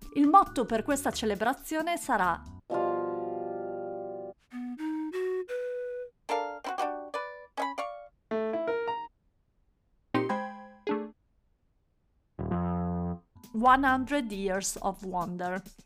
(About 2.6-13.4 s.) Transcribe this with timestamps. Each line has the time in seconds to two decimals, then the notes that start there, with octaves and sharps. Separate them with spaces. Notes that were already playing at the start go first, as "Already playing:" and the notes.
2.70 B2 F3 G3 F4
4.52 B3
4.78 D#4
5.12 F#4
5.48 B4
6.29 D4 A4 A#4 F5
6.64 C4 E4 F#4
6.78 D4 D#4 F#4 G4
7.14 B4 D5
7.57 C#4 E5 B5
7.78 D5 F5 C#6
8.31 A3
8.53 E4
8.67 A#4
8.88 A#5
10.14 A#2 C4 D#4 G4 C6 C#7
10.29 G#3 C5 G5 B5 G#6
10.87 A3 D4 G#4
12.39 D#1
12.51 F2